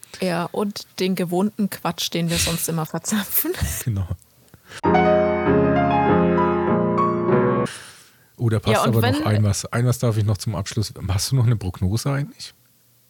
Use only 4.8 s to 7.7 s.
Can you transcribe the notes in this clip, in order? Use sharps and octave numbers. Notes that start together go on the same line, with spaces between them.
F2 F3 G#3 A#5
F#5
D#5
F2 C#3 G#3
D#5
F5
G#5
F2 F3 G#3
B5
A#2 F3 G#3
C#6
C#2 B2 F#3